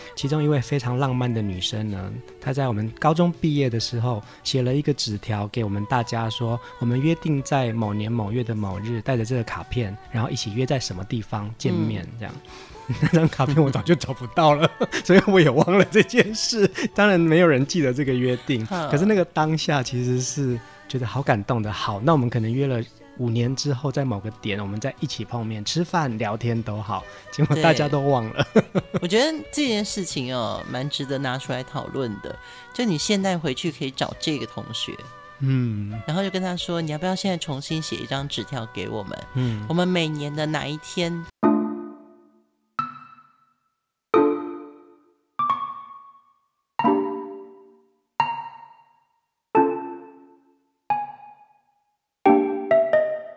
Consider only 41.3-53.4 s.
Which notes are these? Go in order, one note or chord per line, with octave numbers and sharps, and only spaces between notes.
A3 D4 F4 D#6
E6
D4 F4 A4 D#6
D6
C#6
A#5
A#3 D4 G4 B5
A#5
C#4 F4 A4 A5
G#5
A#3 D4 G4 G5
E5
D#5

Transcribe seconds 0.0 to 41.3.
其中一位非常浪漫的女生呢，她在我们高中毕业的时候写了一个纸条给我们大家说，说我们约定在某年某月的某日，带着这个卡片，然后一起约在什么地方见面，嗯、这样。那张卡片我早就找不到了，所以我也忘了这件事。当然没有人记得这个约定，可是那个当下其实是觉得好感动的。好，那我们可能约了五年之后，在某个点，我们再一起碰面吃饭聊天都好。结果大家都忘了。我觉得这件事情哦，蛮值得拿出来讨论的。就你现在回去可以找这个同学，嗯，然后就跟他说，你要不要现在重新写一张纸条给我们？嗯，我们每年的哪一天？